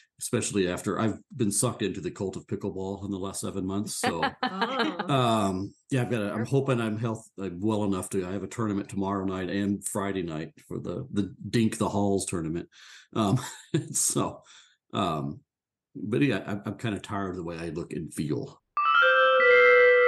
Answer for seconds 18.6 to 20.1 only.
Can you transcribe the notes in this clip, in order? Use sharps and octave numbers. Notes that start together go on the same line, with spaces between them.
D6
E6
F6
C5 G6
B4 B6
C7
B6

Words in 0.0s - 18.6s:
especially after I've been sucked into the cult of pickleball in the last seven months. So, Oh. um, yeah, I've got. A, I'm hoping I'm health I'm well enough to. I have a tournament tomorrow night and Friday night for the the Dink the Halls tournament. Um, so, um, but yeah, I'm, I'm kind of tired of the way I look and feel.